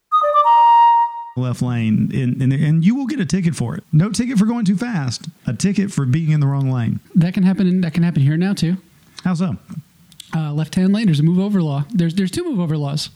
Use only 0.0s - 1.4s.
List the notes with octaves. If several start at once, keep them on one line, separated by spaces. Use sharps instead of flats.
D#6
D5
D6
A#5